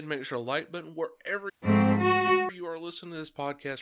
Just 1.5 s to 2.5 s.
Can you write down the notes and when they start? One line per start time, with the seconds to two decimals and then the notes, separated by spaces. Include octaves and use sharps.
1.64 G#2 F3 A3 C4
2.00 F#4